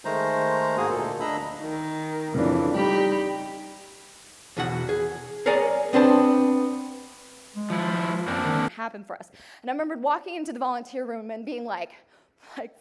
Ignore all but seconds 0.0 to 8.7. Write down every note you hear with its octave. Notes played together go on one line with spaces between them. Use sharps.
D#3 G#3 A3 C5 A#5
G#2 A#3 F#4 G#4 D#6
D2 A#2 A#3 A4
D2 D4 D#5 A#5 B5 E6
D#3
F2 C#3 E3 D4
G3 D#4 G4 B5
E2 B2 F#4 F#5
G#4
G#4 A#4 C#5 D5 G#5
B3 C4 D4 C5 A5
G#3
F3 E4
F#2 A#3 C4 D4
D#3